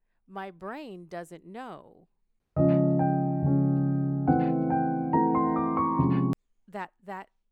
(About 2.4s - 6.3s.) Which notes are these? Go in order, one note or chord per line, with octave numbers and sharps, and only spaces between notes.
C#3 F3 G#3 C#4 D#5
G5
C#3 F3 G#3 C#4
E3 A3 C4 F#5
G5
E3 A3 C4 A#5
C6
D6
C#6
C3 F3 G#3 C#4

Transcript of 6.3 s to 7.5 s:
that that